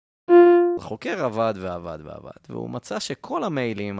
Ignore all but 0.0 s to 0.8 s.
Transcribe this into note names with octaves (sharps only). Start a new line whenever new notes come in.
F4